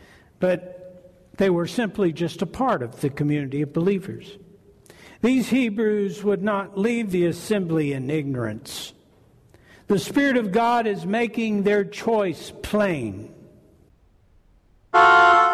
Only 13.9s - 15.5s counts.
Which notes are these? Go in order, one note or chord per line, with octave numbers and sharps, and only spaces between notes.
F4 F#4 A4 F5